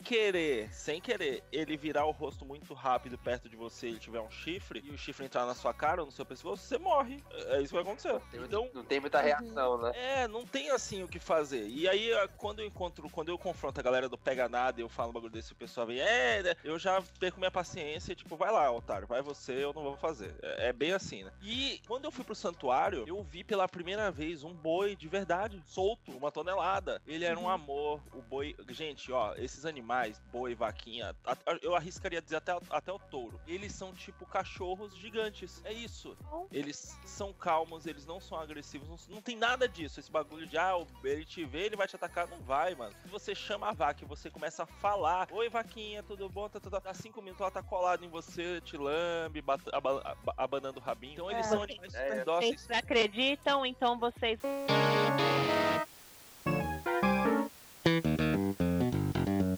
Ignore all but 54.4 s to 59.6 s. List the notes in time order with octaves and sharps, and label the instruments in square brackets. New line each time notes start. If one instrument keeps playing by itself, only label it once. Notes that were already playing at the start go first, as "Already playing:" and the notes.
[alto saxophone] C#4
[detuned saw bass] C#3 [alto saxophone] G#3 [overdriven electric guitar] A#3 [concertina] D4 C#5
[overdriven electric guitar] E3 A#3 [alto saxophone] G#4
[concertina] D#4 D#5 E5
[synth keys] A1 D3 F3 C#5 E7
D#2 G#5
F4 B4 G5 A#5
C2 G3 C5 G#5 D6 D#7
A3 C#4 D4 A4 A#4
[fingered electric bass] E3
D#2
D#2
G2
F2
B2
G1
F1
G2
F#2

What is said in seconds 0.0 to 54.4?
querer, sem querer, ele virar o rosto muito rápido perto de você e tiver um chifre, e o chifre entrar na sua cara ou no seu pescoço, você morre. É isso que vai acontecer. Tem- Então, não tem muita reação, né? é, não tem assim o que fazer. E aí, a- quando eu encontro, quando eu confronto a galera do Pega Nada e eu falo um bagulho desse, o pessoal vem, é, né? eu já perco minha paciência, tipo, vai lá, otário, vai você, eu não vou fazer. É, é bem assim, né? E quando eu fui pro santuário, eu vi pela primeira vez um boi de verdade, solto, uma tonelada. Ele era um amor, o boi. Gente, ó, esses animais, boi, vaquinha, eu arriscaria dizer até, até o touro. Eles são tipo cachorros gigantes. É isso. Eles são calmos, eles não são agressivos, não, não tem nada disso. Esse bagulho de, ah, ele te vê, ele vai te atacar, não vai, mano. Se você chama a vaca e você começa a falar, oi vaquinha, tudo bom? Tá, tá, tá. Dá cinco minutos ela tá colada em você, te lambe, bata- aba- aba- abanando o rabinho. Então eles É. são animais É, super dóceis. Vocês acreditam? Então vocês